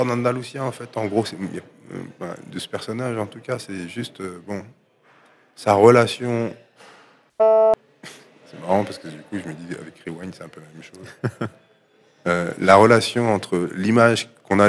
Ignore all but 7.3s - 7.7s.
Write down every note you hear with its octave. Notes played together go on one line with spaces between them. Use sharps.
A3